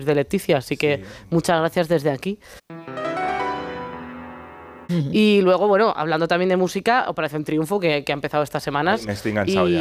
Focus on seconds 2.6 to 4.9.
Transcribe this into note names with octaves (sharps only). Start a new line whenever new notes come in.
E3
C3
D#5
D3 E4 E5
F#4 F#5
D2
G4 G5
D3 B4 B5
F2
B2
E2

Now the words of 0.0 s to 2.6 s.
de Leticia, así que muchas gracias desde aquí.